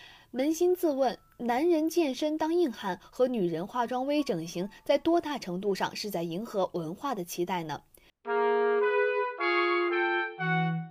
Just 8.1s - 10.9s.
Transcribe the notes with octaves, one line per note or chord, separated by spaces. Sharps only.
A#3 G#4
B4
F4 G#4 F5 C#6
A4 G5
E3 F#4 F#5